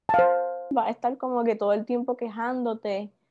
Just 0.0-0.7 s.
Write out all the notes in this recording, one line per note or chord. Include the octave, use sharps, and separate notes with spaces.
C5 F5 A5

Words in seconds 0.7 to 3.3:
vas a estar como que todo el tiempo quejándote,